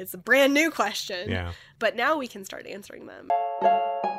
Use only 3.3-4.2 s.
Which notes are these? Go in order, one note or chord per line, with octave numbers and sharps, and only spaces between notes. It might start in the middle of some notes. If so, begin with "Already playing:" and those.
Already playing: A4 C#5 F5
A4 C#5 F5
G#5